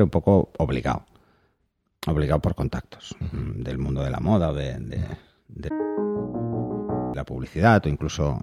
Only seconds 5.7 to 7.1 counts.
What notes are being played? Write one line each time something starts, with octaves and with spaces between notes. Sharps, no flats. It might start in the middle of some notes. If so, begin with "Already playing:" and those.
Already playing: D#4
G#4
G#3
B1
A#2
B1
G#3
B1